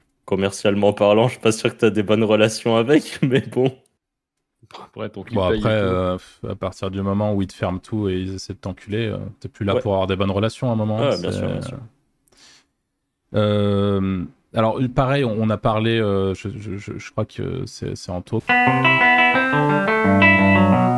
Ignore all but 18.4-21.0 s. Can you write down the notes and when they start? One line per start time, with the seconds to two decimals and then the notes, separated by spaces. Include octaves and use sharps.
18.49 B3
18.67 C3
18.85 E4
19.01 B3
19.18 E4
19.35 C4
19.53 D3
19.69 G3
19.88 A3
20.04 G2
20.22 E4
20.39 G2
20.55 F#3
20.72 B2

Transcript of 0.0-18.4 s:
commercialement parlant. Je suis pas sûr que tu as des bonnes relations avec, mais bon. Après, ton Bon, après, euh, à partir du moment où ils te ferment tout et ils essaient de t'enculer, euh, t'es plus là Ouais. pour avoir des bonnes relations à un moment. Bien sûr, bien sûr. Euh, alors, pareil, on a parlé, euh, je, je- je- je crois que c'est Anto